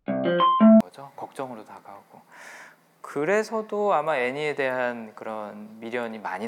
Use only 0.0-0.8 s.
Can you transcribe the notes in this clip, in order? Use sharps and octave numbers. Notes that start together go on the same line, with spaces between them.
C2
F3
C6
A3